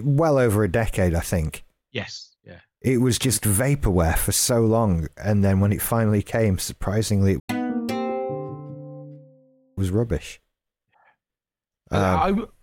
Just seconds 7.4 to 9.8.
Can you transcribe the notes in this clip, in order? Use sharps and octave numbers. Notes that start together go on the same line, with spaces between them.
B3 D#4
A#3
C4 G4
G4
D3
D3
D3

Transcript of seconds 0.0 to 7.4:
Well over a decade, I think. Yes. Yeah. It was just vaporware for so long, and then when it finally came, surprisingly, it